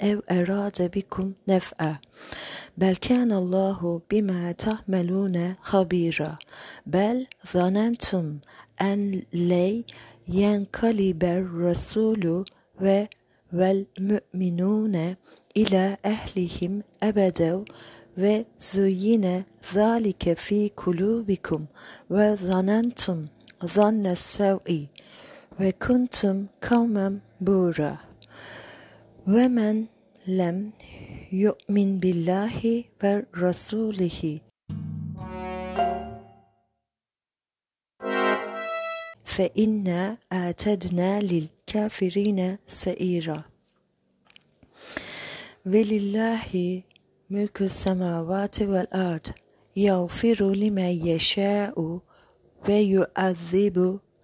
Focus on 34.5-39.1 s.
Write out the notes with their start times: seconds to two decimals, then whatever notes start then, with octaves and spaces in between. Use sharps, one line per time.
34.69 G2 D#3 A3
35.17 D2 A2 F#3
35.76 G4 F5
38.02 G#3 C4 F#4 A#4 C5 E5
38.51 E5